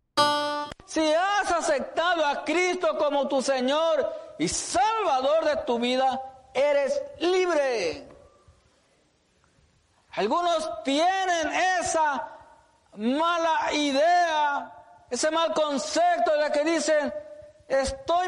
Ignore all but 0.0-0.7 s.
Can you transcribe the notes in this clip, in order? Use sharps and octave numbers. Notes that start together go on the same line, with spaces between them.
D4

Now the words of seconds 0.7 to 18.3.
si has aceptado a Cristo como tu Señor y Salvador de tu vida. Eres libre. Algunos tienen esa mala idea, ese mal concepto de que dicen, estoy